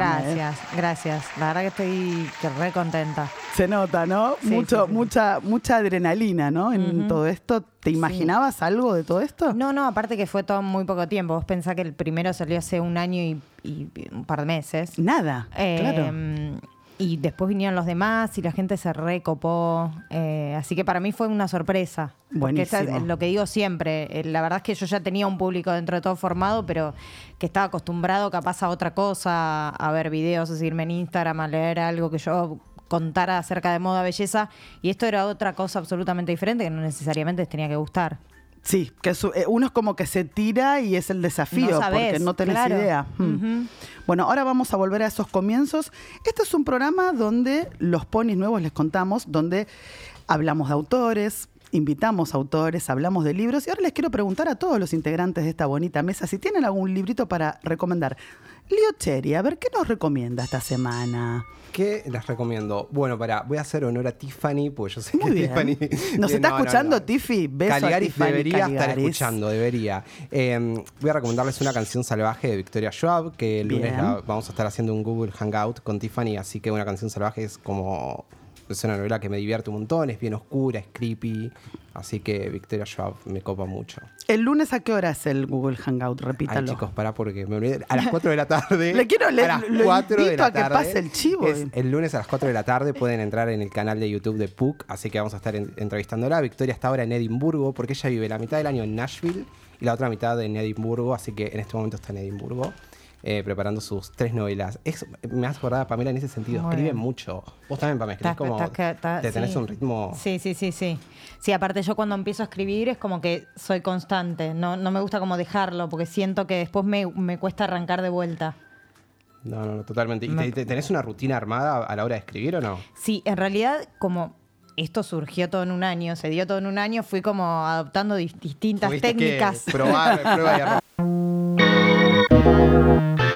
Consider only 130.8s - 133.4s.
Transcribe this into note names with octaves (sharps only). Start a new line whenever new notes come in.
F3
G#3 D#4 B4 C#6 A#6
D2 A#2 D#3 B3 D#4
B3 F4 G#4
B2 A4 C5 A5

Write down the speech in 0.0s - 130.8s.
¿eh? Gracias, gracias. La verdad que estoy que re contenta. Se nota, ¿no? Sí, Mucho, sí, sí. Mucha, mucha adrenalina, ¿no? En todo esto. ¿Te imaginabas algo de todo esto? No, no, aparte que fue todo muy poco tiempo. Vos pensás que el primero salió hace un año y, y un par de meses. Nada. Eh, claro. Y después vinieron los demás y la gente se recopó. eh, así que para mí fue una sorpresa. Porque esa es Buenísimo. lo que digo siempre. eh, la verdad es que yo ya tenía un público dentro de todo formado, pero que estaba acostumbrado capaz a otra cosa, a ver videos, a seguirme en Instagram, a leer algo que yo contara acerca de moda, belleza. Y esto era otra cosa absolutamente diferente que no necesariamente les tenía que gustar. Sí, que su- eh, uno es como que se tira y es el desafío, No porque no tenés claro. idea. Hmm. Bueno, ahora vamos a volver a esos comienzos. Este es un programa donde los ponis nuevos les contamos, donde hablamos de autores, invitamos autores, hablamos de libros. Y ahora les quiero preguntar a todos los integrantes de esta bonita mesa si tienen algún librito para recomendar. Leo Cherry, a ver, ¿qué nos recomienda esta semana? ¿Qué les recomiendo? Bueno, para, voy a hacer honor a Tiffany, porque yo sé Muy que bien. Tiffany. ¿Nos está no, no, escuchando, no. Tiffy? Beso a Caligaris Tiffany debería estar escuchando, debería. Eh, voy a recomendarles una canción salvaje de Victoria Schwab, que el lunes la- vamos a estar haciendo un Google Hangout con Tiffany, así que una canción salvaje es como. Es una novela que me divierte un montón, es bien oscura, es creepy. Así que Victoria Schwab me copa mucho. ¿El lunes a qué hora es el Google Hangout? Ay, Repítalo. chicos, pará porque me olvidé. A las 4 de la tarde. Le quiero- le- a las lo 4 de la a que tarde. pase el chivo. Es el lunes a las 4 de la tarde pueden entrar en el canal de YouTube de PUC, así que vamos a estar en- entrevistándola. Victoria está ahora en Edimburgo porque ella vive la mitad del año en Nashville y la otra mitad en Edimburgo, así que en este momento está en Edimburgo. Eh, preparando sus tres novelas. Es, me has acordado, Pamela, en ese sentido. Muy Escribe bien. mucho. Vos también, Pamela, escribís como. te tenés sí. un ritmo. Sí, sí, sí, sí. Sí, aparte yo cuando empiezo a escribir es como que soy constante. No, no me gusta como dejarlo porque siento que después me, me cuesta arrancar de vuelta. No, no, no, totalmente. ¿Y Me- te- te- tenés una rutina armada a la hora de escribir o no? Sí, en realidad como esto surgió todo en un año, se dio todo en un año, fui como adoptando dis- distintas Tuviste que técnicas. probar, prueba.